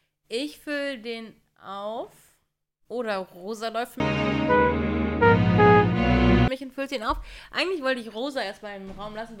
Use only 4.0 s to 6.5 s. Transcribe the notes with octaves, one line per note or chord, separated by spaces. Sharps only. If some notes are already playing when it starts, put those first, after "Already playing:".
Already playing: D#2 C#3 G#3 D#4
D#2 C#3 G#3 B4
A#1 G#2 F3 B3 D#4 A#4
G#4
B1 A#2 F#3 B3 F4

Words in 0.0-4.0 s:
Ich fülle den auf. Oder Rosa läuft für